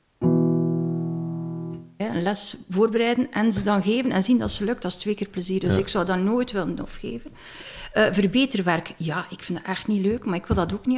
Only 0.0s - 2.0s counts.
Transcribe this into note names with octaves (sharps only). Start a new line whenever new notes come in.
B2 E3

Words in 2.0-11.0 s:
Hè. Een les voorbereiden en ze dan geven en zien dat ze lukt, dat is twee keer plezier. Dus ik zou dat nooit willen afgeven. Uh, verbeterwerk, ja, ik vind dat echt niet leuk, maar ik wil dat ook niet